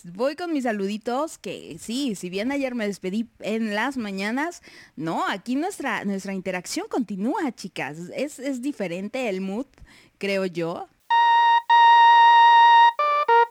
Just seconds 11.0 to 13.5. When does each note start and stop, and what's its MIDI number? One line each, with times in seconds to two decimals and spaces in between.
11.10 11.58 82
11.70 12.89 82
12.99 13.23 74
13.28 13.43 70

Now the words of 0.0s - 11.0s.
Voy con mis saluditos que sí, si bien ayer me despedí en las mañanas, no, aquí nuestra, nuestra interacción continúa, chicas. Es, es diferente el mood, creo yo.